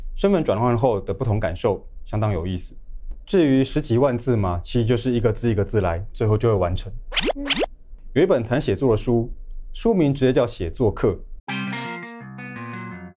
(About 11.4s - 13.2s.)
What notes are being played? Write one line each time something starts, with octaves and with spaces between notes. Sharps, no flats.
C3 G3 G4
C3
A#3 A#4
F3
A#3
C2
B3
A#2
F#3
F2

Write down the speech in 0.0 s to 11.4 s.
身份转换后的不同感受，相当有意思。至于十几万字嘛，其实就是一个字一个字来，最后就会完成。有一本谈写作的书，书名直接叫《写作课》，